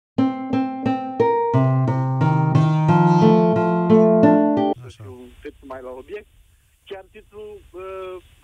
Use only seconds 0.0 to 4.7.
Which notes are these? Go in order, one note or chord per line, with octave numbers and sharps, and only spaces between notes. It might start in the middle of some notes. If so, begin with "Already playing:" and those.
C4
C4
C4
A#4
C3
C3
D#3
D#3
F3
A3
F3
A3
D4
G4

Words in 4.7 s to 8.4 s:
să Așa. fiu cât mai la obiect? Chiar titlul uh,